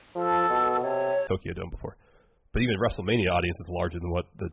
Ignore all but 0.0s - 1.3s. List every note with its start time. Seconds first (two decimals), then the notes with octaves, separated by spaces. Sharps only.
0.15 F3 A4
0.50 B2
0.83 C3 C#5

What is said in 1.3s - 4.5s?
Tokyo Dome before, but even WrestleMania audiences larger than what the